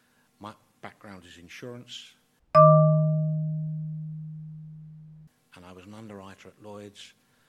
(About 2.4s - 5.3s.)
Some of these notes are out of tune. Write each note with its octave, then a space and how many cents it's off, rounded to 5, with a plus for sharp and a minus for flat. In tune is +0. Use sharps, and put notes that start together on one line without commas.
D#3 +0 D#5 +0 D6 +0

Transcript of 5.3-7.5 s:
and I was an underwriter at Lloyd's